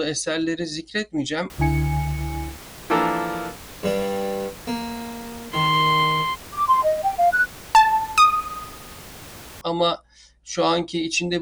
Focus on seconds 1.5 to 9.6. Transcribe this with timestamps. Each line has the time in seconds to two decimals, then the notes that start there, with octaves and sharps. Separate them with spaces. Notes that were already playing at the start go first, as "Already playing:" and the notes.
1.58 C#2 D3 E4 G#5 C#7
2.90 E3 F3 A#3 D4 A4 A#4
3.83 G2 G3 D4
4.67 A#3
5.54 D#3 C6
6.52 D6
6.68 C6
6.83 D#5
7.03 G5
7.18 F5
7.33 F#6
7.75 A5
8.18 D#6